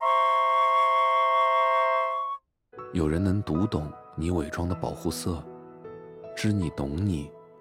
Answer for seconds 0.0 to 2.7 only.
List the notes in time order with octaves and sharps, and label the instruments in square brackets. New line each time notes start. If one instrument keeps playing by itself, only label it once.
[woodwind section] C5 E5 A#5 C6 C#6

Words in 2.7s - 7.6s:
有人能读懂你伪装的保护色，知你懂你，